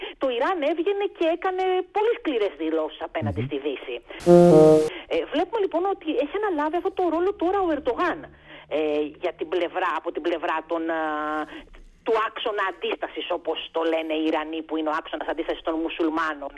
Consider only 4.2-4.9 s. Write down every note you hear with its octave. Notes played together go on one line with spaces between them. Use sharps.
F3
D#3